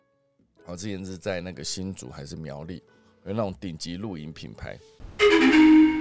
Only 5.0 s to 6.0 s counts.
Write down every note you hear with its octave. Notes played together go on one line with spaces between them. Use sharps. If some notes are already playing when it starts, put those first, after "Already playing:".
G#4
E4
C4
D#4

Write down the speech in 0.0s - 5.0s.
我，之前是在那个新竹还是苗栗？有那种顶级露营品牌，